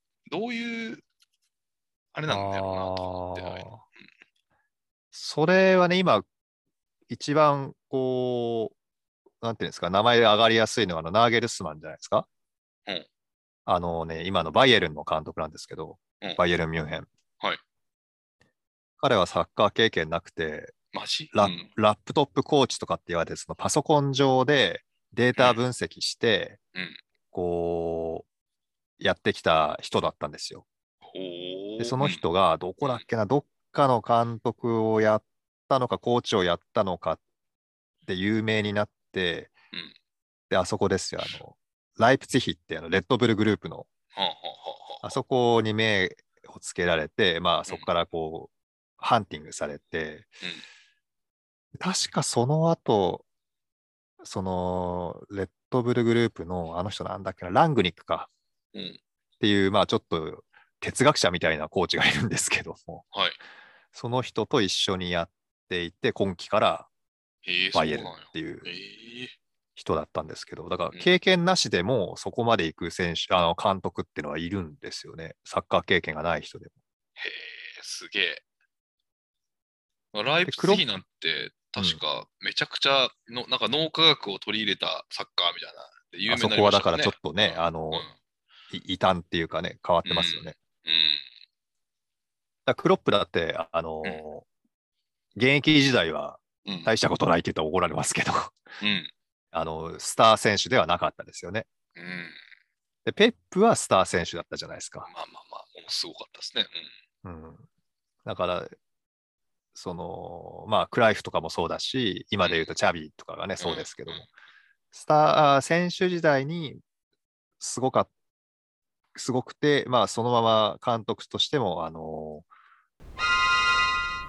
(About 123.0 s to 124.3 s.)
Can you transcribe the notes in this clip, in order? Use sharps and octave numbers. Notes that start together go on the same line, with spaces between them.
C6 D#6 F6 B6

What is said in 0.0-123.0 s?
どういう、あれなんだろうなと思って。それはね、今、一番こう、なんていうんですか、名前が上がりやすいのはあのナーゲルスマンじゃないですか。うんあのね、今のバイエルンの監督なんですけど、うんバイエルン・ミュンヘン。はい彼はサッカー経験なくて、マジ？ラ,、うん。ラップトップコーチとかって言われて、そのパソコン上でデータ分析して、うん。こう、やってきた人だったんですよ。で、その人がどこだっけな、どっかの監督をやったのか、コーチをやったのかって有名になって、うん。で、あそこですよ、あの、ライプツィヒってあのレッドブルグループの、あそこに目をつけられて、まあそこからこう、ハンティングされて、確かその後、その、レッドブルグループのあの人なんだっけな、ラングニックかうん。うん。っていう、まあちょっと哲学者みたいなコーチがいるんですけども、はい。その人と一緒にやっていて、今季からええバイエルっていうええ人だったんですけど、だからうん経験なしでもそこまで行く選手、あの監督っていうのはいるんですよね。サッカー経験がない人でも。へえ、すげえ。ライプツィヒなんて、確かめちゃくちゃの、なんか脳科学を取り入れたサッカーみたいな。で有名になりあそこはだからちょっとね、うんあのうん、い異端っていうかね、変わってますよね。うん。だからクロップだって、あの、現役時代はうん。大したことないって言ったら怒られますけど、うん。あの、スター選手ではなかったですよね。うん。で、ペップはスター選手だったじゃないですか。まあまあまあ、ものすごかったですね。うん。だから、その、まあ、クライフとかもそうだし、今で言うとチャビとかがね、そうですけどもうん、スター、選手時代にすごかっすごくて、まあ、そのまま監督としても、あの、